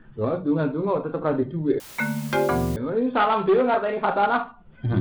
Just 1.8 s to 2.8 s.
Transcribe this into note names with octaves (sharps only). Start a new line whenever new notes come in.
D3 A3 A#3
C4 F4 G4 C5 D5 G#5
D2 A#2 E3 B3 F#5